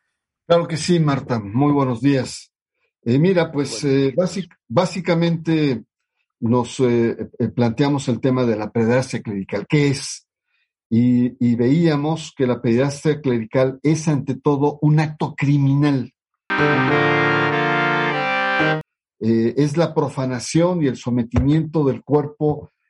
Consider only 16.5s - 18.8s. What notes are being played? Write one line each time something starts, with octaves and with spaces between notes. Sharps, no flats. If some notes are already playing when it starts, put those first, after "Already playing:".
Already playing: G3 C4 D#4
D3
C3
A2 D3 F3 A#3 F4 A#4
F3 A#3 F4 A4
G3 C4 G4 D5
D#3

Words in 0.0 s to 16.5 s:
Claro que sí, Marta. Muy buenos días. Eh, mira, pues eh, básicamente nos eh, planteamos el tema de la pederastia clerical. ¿Qué es? Y, veíamos que la pederastia clerical es ante todo un acto criminal.